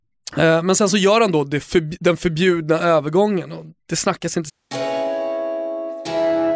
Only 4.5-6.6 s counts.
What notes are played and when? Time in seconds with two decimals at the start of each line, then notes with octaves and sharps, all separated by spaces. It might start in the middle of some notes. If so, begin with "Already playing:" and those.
4.71 C4 C#4 E4 G#4 B4 C#5
6.05 G2 C3 E3 E4 G#4 E5